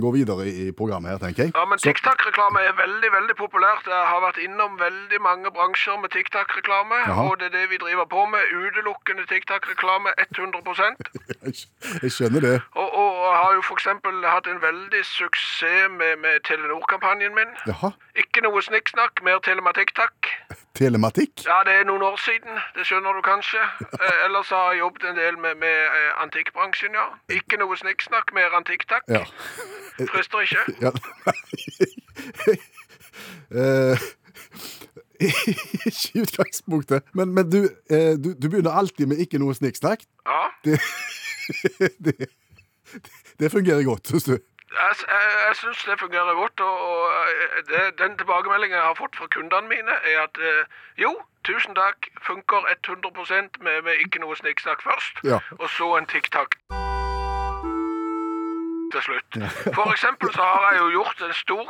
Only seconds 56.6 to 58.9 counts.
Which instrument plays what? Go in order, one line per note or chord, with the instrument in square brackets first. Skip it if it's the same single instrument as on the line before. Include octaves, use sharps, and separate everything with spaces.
[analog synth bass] B1 [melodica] G4 B4 D6
[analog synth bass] E4 [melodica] A4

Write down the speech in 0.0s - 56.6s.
gå videre i, programmet her, tenker jeg. Ja, men TikTok-reklame er veldig, veldig populært. Jeg har vært innom veldig mange bransjer med TikTok-reklame, og det er det vi driver på med. Utelukkende TikTok-reklame 100 Jeg, skjønner det. og, og jeg har jo eksempel hatt en veldig suksess med, med Telenor-kampanjen min. Jaha. Ikke noe snikksnakk, mer telematikk-takk. Telematikk? Ja, det er noen år siden, det skjønner du kanskje. Eh, ellers har jeg jobbet en del med, med eh, antikkbransjen, ja. Ikke noe snikksnakk, mer antikk-takk. Ja. Frister ikke. ja. Eh, ikke i utgangspunktet. Men, men du, eh, du, du begynner alltid med ikke noe snikksnakk. Ja. Det, det, det fungerer godt, syns du. Jeg, jeg, jeg syns det fungerer godt, og, og eh, det, den tilbakemeldingen jeg har fått fra kundene mine, er at eh, jo, tusen takk, funker 100% med, med ikke noe snikksnakk først, Ja. og så en tikk-takk